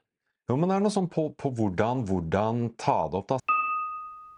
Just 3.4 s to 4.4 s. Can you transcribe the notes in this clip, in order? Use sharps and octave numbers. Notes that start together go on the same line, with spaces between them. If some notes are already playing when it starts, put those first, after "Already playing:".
D#6 E7